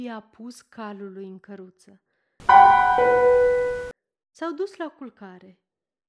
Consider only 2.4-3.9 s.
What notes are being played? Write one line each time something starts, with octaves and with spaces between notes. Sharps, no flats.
F#5 G5 B5 F#6
B4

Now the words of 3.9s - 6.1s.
S-au dus la culcare.